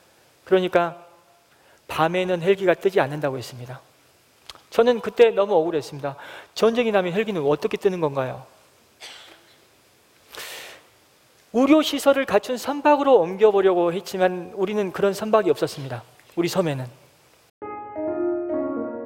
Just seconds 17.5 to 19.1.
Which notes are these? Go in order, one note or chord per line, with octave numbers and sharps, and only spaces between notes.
G#4
D#4
F4
D#4
C#4
A#3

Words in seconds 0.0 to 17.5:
그러니까 밤에는 헬기가 뜨지 않는다고 했습니다. 저는 그때 너무 억울했습니다. 전쟁이 나면 헬기는 어떻게 뜨는 건가요? 의료 시설을 갖춘 선박으로 옮겨보려고 했지만 우리는 그런 선박이 없었습니다. 우리 섬에는.